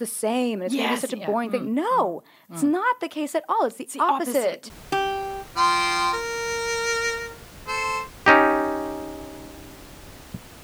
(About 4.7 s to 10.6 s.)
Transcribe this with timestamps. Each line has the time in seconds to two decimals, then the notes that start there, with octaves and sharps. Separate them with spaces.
4.92 G4
5.57 F3 G5 C6
6.13 A#4
7.67 A4 C5
8.26 C#4 D#4 G4